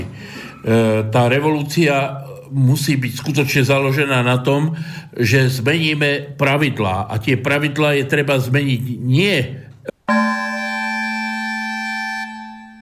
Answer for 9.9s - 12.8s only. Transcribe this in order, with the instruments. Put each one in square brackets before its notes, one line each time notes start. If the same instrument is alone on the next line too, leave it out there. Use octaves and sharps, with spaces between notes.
[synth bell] A3 G#6 [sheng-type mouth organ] G5 A5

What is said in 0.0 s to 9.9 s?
E, tá revolúcia musí byť skutočne založená na tom, že zmeníme pravidlá. A tie pravidlá je treba zmeniť nie e,